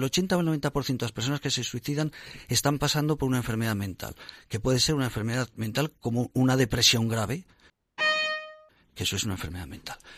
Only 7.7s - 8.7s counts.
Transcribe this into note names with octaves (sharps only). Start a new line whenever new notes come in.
D#5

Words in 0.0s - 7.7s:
el 80 o el 90% de las personas que se suicidan están pasando por una enfermedad mental, que puede ser una enfermedad mental como una depresión grave,